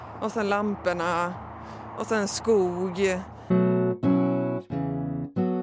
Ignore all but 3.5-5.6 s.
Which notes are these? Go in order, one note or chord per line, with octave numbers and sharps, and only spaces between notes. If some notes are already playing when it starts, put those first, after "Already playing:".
Already playing: B2 F#3 A3
B2 F#3 C#4 E4
E2 C#3 E3
F#3 B3 F#4 A4